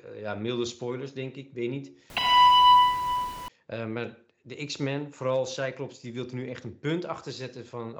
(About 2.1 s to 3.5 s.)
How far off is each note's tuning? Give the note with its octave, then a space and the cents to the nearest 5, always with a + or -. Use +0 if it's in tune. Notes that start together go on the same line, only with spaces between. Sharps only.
B5 +5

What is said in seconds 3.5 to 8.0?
maar de X-Men, vooral Cyclops, die wil er nu echt een punt achter zetten van